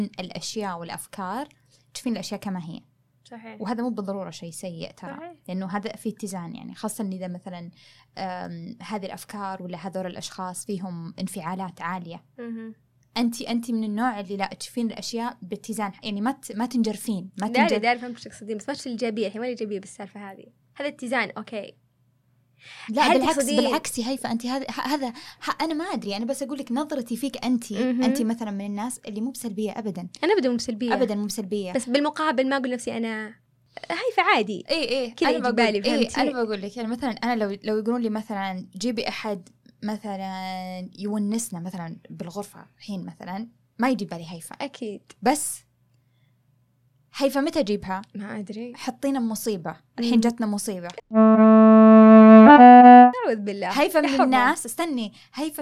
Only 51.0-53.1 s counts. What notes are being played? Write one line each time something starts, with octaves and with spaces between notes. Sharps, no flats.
A3
A3
D4
B3
B3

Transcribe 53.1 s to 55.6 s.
أعوذ بالله. هيفا من حرمة. الناس استني. هيفا